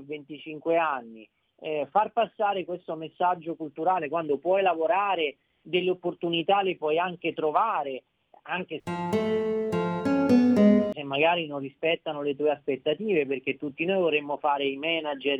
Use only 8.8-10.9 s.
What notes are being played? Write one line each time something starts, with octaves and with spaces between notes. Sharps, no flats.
F3
A3
F3
C#4
B3
G#3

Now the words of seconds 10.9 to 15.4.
se magari non rispettano le tue aspettative, perché tutti noi vorremmo fare i manager,